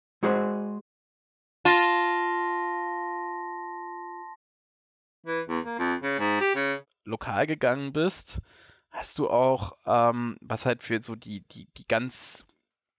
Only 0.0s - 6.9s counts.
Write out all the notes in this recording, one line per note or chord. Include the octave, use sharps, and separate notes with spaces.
G#3 F#4 G#4 C5
F4 A5 C6 A#6
E3
E2
A#3
F2
C#3
G#2
G4
C#3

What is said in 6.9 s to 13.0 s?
Lokal gegangen bist, hast du auch, ähm, was halt für so die, die, die ganz,